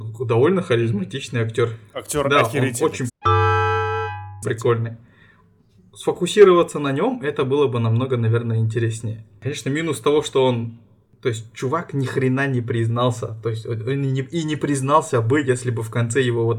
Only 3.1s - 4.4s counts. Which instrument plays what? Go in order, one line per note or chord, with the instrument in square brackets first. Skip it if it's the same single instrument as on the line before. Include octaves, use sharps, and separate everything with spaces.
[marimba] G2 [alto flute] A4 [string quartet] G#5 B5 G6 [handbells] D6 E6